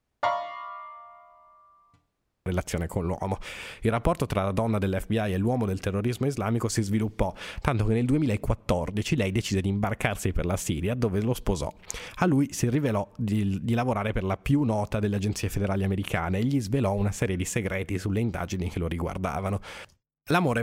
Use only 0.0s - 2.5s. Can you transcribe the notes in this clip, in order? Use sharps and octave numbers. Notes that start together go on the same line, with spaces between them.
D5 D#5 F5 A#5 B5 C#6